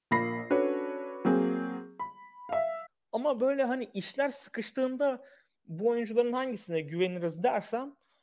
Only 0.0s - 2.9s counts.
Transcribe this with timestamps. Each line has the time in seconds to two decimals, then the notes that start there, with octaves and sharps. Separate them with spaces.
0.11 A#1 A#3 B5 A#6 C7
0.50 C#4 D4 F#4 A4 B4 C#5
1.25 F#3 A#3 C4 G#4
1.99 B5
2.49 E5 F5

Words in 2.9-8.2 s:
Ama böyle hani işler sıkıştığında bu oyuncuların hangisine güveniriz dersen